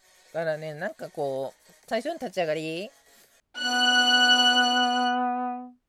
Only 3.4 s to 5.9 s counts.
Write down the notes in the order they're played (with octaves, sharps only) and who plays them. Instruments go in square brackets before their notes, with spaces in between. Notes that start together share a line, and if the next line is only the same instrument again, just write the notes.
[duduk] B3 [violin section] F#6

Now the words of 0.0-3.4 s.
からね、なんかこう、最初の立ち上がり、